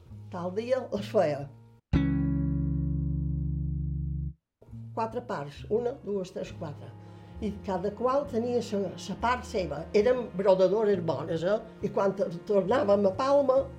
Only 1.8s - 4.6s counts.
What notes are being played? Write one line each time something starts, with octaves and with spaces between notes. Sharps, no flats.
C#2 E3 C#4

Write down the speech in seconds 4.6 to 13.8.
Quatre parts, una, dues, tres, quatre. I cada qual tenia la part seva. Eren brodadores bones, eh? I quan tornàvem a Palma,